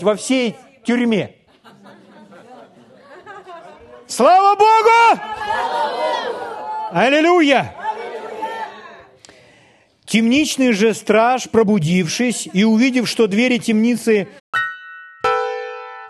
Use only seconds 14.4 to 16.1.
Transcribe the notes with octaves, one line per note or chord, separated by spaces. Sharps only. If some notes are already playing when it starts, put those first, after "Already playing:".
E6 F#6 A#6
A4 B4 G5 E6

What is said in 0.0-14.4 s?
во всей тюрьме. Слава Богу! Аллилуйя! Темничный же страж, пробудившись и увидев, что двери темницы